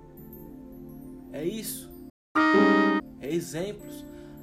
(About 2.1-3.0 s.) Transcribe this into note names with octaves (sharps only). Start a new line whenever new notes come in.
D#4 D6 F6 A#6
G3 G#3 C#4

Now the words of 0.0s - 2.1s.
É isso,